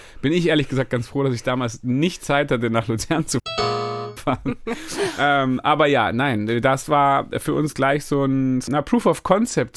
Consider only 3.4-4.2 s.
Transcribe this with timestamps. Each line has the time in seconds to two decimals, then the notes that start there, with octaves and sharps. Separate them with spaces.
3.46 E5
3.58 A#2 G#3 B3 F#5